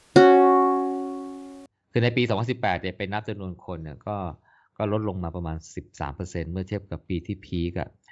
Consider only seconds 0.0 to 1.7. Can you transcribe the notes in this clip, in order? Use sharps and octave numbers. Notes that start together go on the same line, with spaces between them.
C#4 F#4